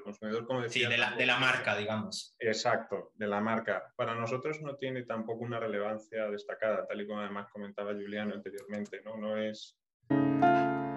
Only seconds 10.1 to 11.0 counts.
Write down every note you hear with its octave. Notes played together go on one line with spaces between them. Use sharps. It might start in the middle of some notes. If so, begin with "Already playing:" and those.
Already playing: C#3 A3 D#4
A3 F4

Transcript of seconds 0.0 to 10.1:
El consumidor, como decía... Sí, de la, de la marca, digamos. Exacto, de la marca. Para nosotros no tiene tampoco una relevancia destacada, tal y como además comentaba Juliano anteriormente, ¿no? No es...